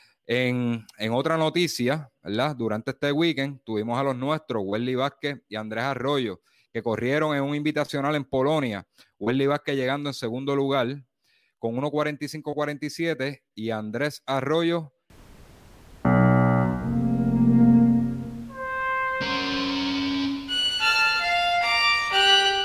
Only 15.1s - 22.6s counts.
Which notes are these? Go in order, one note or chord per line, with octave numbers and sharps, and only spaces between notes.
B1
F1 A#3
C5
C#4 A#4
F#6
A5 F6
F5
A#5 D6
G4 F#6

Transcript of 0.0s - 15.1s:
En, otra noticia, ¿verdad? Durante este weekend tuvimos a los nuestros, Welly Vázquez y Andrés Arroyo, que corrieron en un invitacional en Polonia. Welly Vázquez llegando en segundo lugar con 1.45.47 y Andrés Arroyo